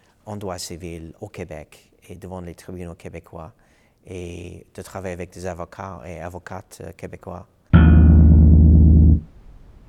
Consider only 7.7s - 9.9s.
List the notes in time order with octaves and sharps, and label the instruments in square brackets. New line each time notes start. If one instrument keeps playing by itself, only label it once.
[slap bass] A1 D#2 F3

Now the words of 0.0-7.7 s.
en droit civil au Québec et devant les tribunaux québécois et de travailler avec des avocats et avocates euh, québécois.